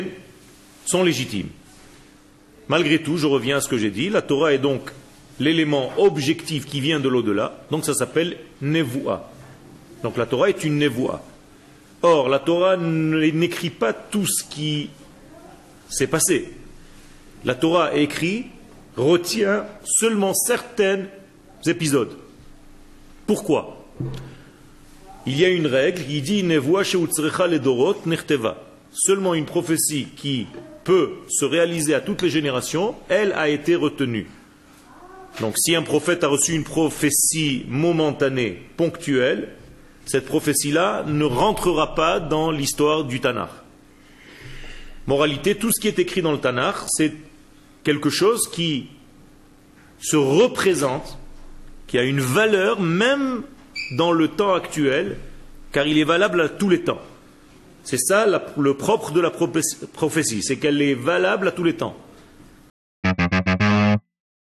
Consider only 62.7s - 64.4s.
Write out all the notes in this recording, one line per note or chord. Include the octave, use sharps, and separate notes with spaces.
F#2
F2
F#2
F#2
G#2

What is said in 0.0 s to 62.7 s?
sont légitimes. Malgré tout, je reviens à ce que j'ai dit, la Torah est donc l'élément objectif qui vient de l'au-delà, donc ça s'appelle Nevoa. Donc la Torah est une Nevoa. Or, la Torah n'écrit pas tout ce qui s'est passé. La Torah écrit, retient seulement certains épisodes. Pourquoi? Il y a une règle qui dit Seulement une prophétie qui peut se réaliser à toutes les générations, elle a été retenue. Donc si un prophète a reçu une prophétie momentanée, ponctuelle, cette prophétie-là ne rentrera pas dans l'histoire du Tanakh. Moralité, tout ce qui est écrit dans le Tanakh, c'est quelque chose qui se représente, qui a une valeur même dans le temps actuel, car il est valable à tous les temps. C'est ça le propre de la prophétie, c'est qu'elle est valable à tous les temps.